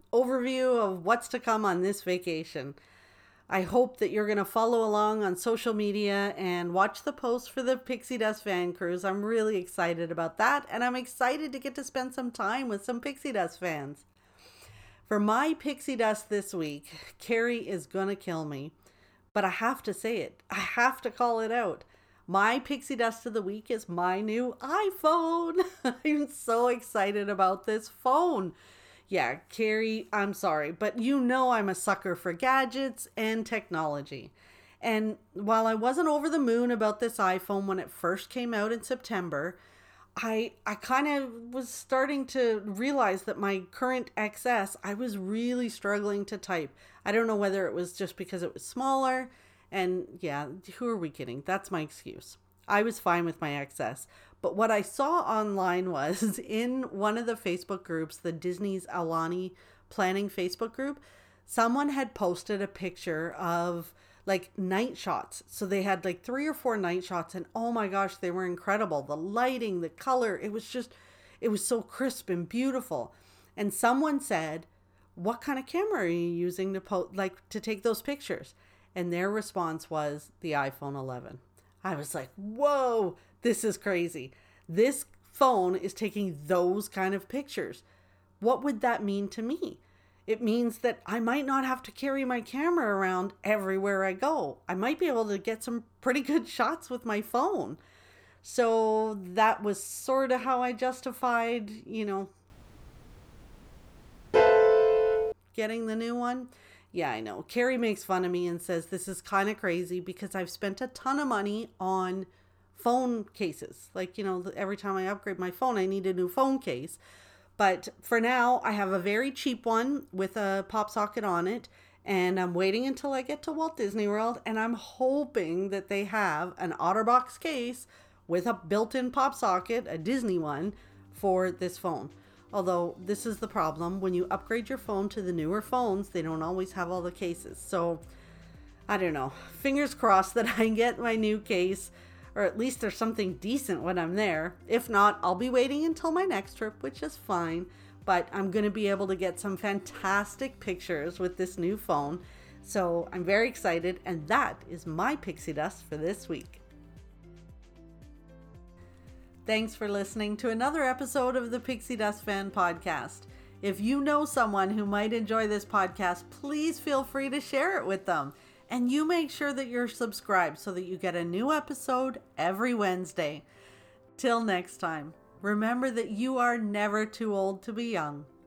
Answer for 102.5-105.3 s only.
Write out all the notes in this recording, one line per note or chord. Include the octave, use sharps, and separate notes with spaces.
A4 B4 C5 E5 F5 A5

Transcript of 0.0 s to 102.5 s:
overview of what's to come on this vacation. I hope that you're going to follow along on social media and watch the post for the Pixie Dust Fan Cruise. I'm really excited about that, and I'm excited to get to spend some time with some Pixie Dust fans. For my Pixie Dust this week, Carrie is going to kill me, but I have to say it. I have to call it out. My Pixie Dust of the week is my new iPhone. I'm so excited about this phone yeah, Carrie, I'm sorry, but you know I'm a sucker for gadgets and technology. And while I wasn't over the moon about this iPhone when it first came out in September, I I kind of was starting to realize that my current XS, I was really struggling to type. I don't know whether it was just because it was smaller and yeah, who are we kidding? That's my excuse. I was fine with my XS. But what I saw online was in one of the Facebook groups, the Disney's Alani Planning Facebook group, someone had posted a picture of like night shots. So they had like three or four night shots, and oh my gosh, they were incredible. The lighting, the color, it was just, it was so crisp and beautiful. And someone said, What kind of camera are you using to post, like to take those pictures? And their response was the iPhone 11. I was like, whoa, this is crazy. This phone is taking those kind of pictures. What would that mean to me? It means that I might not have to carry my camera around everywhere I go. I might be able to get some pretty good shots with my phone. So that was sort of how I justified, you know,